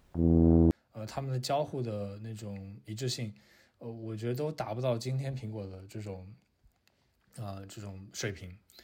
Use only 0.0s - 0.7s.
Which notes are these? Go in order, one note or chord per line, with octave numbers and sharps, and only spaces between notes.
E2